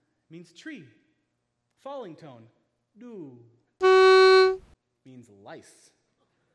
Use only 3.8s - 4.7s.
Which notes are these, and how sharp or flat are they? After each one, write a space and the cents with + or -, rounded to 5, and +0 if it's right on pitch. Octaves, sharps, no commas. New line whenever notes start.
F#4 +35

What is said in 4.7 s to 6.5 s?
means lice.